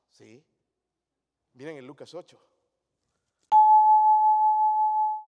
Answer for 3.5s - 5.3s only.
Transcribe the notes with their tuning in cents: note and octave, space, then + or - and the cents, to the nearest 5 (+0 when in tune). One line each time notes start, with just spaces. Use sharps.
A5 -40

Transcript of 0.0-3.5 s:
Sí. Miren en Lucas 8.